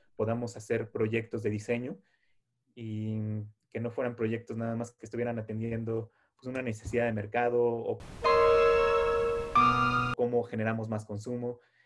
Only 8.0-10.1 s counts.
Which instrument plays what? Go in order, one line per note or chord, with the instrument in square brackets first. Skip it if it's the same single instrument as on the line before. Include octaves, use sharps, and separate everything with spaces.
[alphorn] A#4 [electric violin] C#5 E6 [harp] D#5 C6
[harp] B2 [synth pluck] D6 [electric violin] D#6 F6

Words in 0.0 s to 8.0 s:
podamos hacer proyectos de diseño y que no fueran proyectos nada más que estuvieran atendiendo pues, una necesidad de mercado o